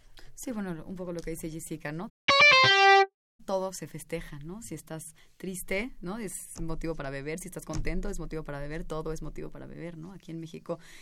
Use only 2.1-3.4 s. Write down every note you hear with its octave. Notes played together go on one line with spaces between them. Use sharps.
C#5
D5
C5
G4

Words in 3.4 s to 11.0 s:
Todo se festeja, ¿no? Si estás triste, ¿no? Es motivo para beber, si estás contento es motivo para beber, todo es motivo para beber, ¿no? Aquí en México.